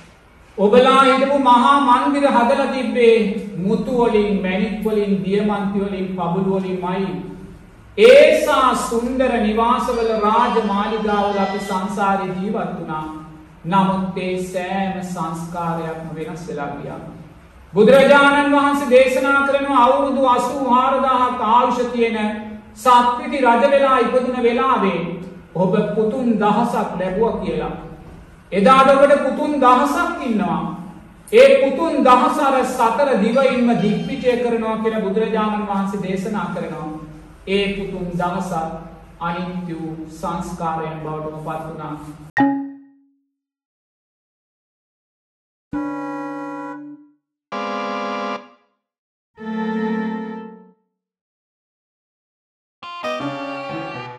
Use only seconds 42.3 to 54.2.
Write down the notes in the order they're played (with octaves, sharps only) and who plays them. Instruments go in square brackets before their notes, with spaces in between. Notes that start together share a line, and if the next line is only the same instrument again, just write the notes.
[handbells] C#4 G#5 A#6
[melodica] C#4 B4 [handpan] D4
[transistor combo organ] G#3 B3 C4 D5 F5
[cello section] F#3 A3 A#3 C4 A4 A#4
[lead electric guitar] F4
[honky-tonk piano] B3 [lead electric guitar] G4 [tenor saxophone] D#5
[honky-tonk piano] C#3 D4 [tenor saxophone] C#4
[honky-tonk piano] D2 E3
B2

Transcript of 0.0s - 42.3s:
ඔබලා හිටපු මහා මන්දිර හදලා තිබ්බේ මුතු වලින් මැණික් වලින් දියමන්ති වලින් පබළු වලින්මයි. ඒසා සුන්දර නිවාසවල රාජ මාලිගාවල අපි සංසාරේ ජීවත් වුණා. නමුත් ඒ සෑම සංස්කාරයක්ම වෙනස් වෙලා ගියා. බුදුරජාණන් වහන්සේ දේශනා කරන අවුරුදු 84000ක ආයුෂ තියෙන සත්විති රජ වෙලා ඉපදුන වෙලාවේ ඔබ පුතුන් දහසක් ලැබුවා කියලා. එදාට ඔබට පුතුන් දහසක් ඉන්නවා. ඒ පුතුන් දහස අර සතර දිවයින්ම දික්පිටය කරනවා කියලා බුදුරජාණන් වහන්සේ දේශනා කරනවා. ඒ පුතුන් දහසක් අනිත්‍ය වූ සංස්කාරයන් බවට පත් වුණා.